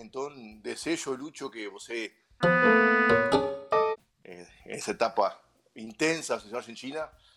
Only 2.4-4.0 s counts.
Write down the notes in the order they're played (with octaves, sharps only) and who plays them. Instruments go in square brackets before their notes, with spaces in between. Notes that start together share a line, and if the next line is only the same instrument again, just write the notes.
[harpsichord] F3 [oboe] B3
[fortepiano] A3 A#3 B4
[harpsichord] A#2 [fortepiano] C#5
[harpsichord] C#4 D4 G#4
[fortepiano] A4 D#5 D6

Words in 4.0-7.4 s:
en esa etapa intensa en Argentina,